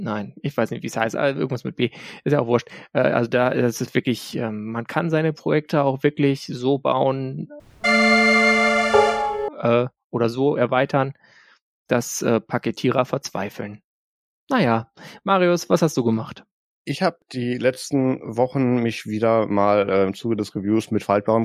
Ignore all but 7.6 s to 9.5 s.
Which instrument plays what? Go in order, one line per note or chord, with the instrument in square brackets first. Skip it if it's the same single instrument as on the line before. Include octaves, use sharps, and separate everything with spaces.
[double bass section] A3 [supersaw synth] D5 F5 [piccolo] C7
[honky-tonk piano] G#4 A4 C#5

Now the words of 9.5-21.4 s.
äh, oder so erweitern, dass äh, Paketierer verzweifeln. Naja, Marius, was hast du gemacht? Ich habe die letzten Wochen mich wieder mal äh, im Zuge des Reviews mit faltbaren